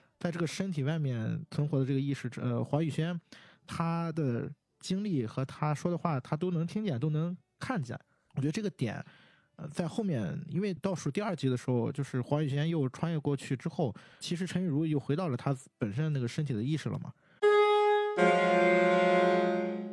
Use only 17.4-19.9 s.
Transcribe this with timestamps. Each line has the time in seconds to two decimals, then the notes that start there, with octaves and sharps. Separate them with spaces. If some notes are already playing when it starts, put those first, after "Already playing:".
17.43 G#4
18.18 F3 F#3 G#3